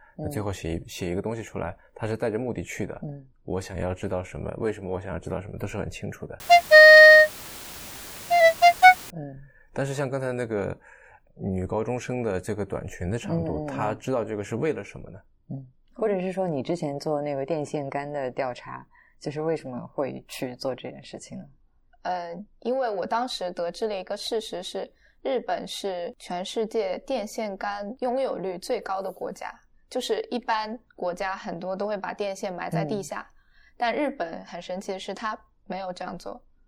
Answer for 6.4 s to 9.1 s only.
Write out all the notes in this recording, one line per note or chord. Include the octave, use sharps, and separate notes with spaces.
F5
D#5
F5
E5
F5
F#5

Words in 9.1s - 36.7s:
嗯但是像刚才那个女高中生的这个短裙的长度，她知道这个是为了什么呢？嗯，或者是说你之前做那个电线杆的调查，就是为什么会去做这件事情呢？呃，因为我当时得知了一个事实是，日本是全世界电线杆拥有率最高的国家。就是一般国家很多都会把电线埋在地下，但日本很神奇的是，它没有这样做。